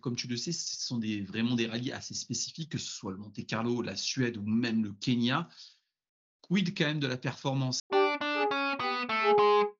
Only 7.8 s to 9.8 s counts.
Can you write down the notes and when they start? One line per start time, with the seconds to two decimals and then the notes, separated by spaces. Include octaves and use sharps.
7.92 D4 G4
8.21 D4
8.36 G#4
8.51 C#4
8.80 B3 G4
9.09 A3
9.24 G#4
9.39 G#3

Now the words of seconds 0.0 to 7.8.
comme tu le sais, ce sont vraiment des rallyes assez spécifiques, que ce soit le Monte Carlo, la Suède ou même le Kenya. Quid quand même de la performance?